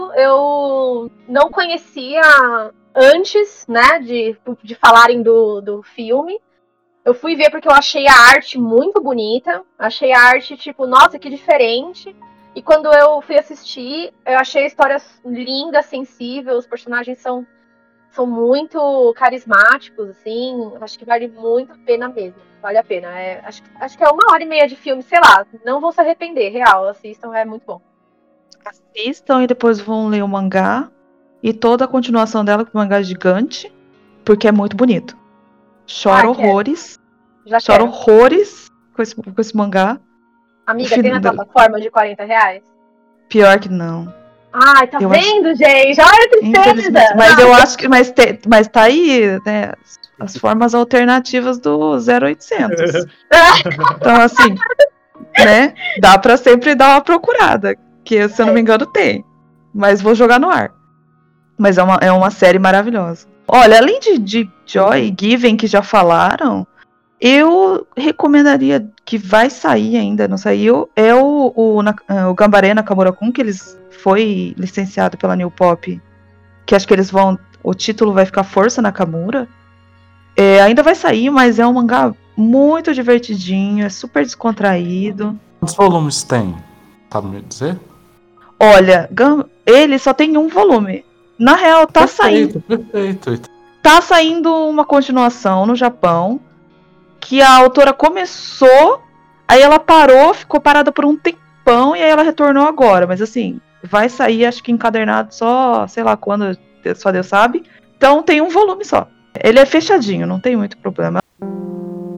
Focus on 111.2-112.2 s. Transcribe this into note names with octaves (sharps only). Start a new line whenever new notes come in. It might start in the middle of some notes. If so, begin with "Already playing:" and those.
F3 G3